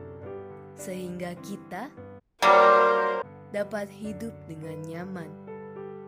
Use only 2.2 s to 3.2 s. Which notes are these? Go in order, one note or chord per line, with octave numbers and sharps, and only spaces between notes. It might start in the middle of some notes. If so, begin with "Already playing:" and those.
F#3 G3 A#3 A#4 C5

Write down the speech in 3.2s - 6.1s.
dapat hidup dengan nyaman.